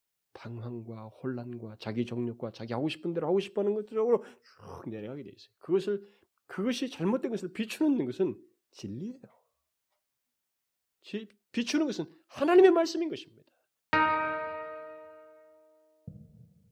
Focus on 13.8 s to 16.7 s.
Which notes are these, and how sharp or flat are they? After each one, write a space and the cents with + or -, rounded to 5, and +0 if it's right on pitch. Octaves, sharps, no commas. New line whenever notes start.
D#4 +0 A#4 -15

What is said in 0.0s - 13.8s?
방황과 혼란과 자기 정욕과 자기 하고 싶은 대로 하고 싶어 하는 것들로 쭉 내려가게 돼 있어요. 그것을 그것이 잘못된 것을 비추는 것은 진리예요. 비추는 것은 하나님의 말씀인 것입니다.